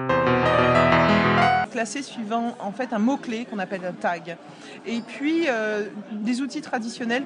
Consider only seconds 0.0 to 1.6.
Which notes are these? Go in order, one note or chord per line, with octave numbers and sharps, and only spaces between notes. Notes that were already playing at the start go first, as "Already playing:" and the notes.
Already playing: C3
E2 C5
B2
E2 D#5
D5
B2
D#5
E2 E5
E2
G#3
B2
F5
F#5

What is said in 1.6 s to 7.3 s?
classer suivant en fait un mot-clé qu'on appelle un tag. Et puis euh, des outils traditionnels